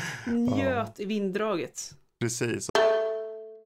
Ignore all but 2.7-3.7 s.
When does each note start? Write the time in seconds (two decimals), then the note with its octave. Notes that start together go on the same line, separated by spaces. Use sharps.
2.75 A3